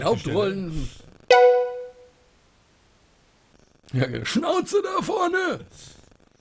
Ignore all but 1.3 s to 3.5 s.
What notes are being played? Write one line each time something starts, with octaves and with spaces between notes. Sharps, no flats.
B4 F#5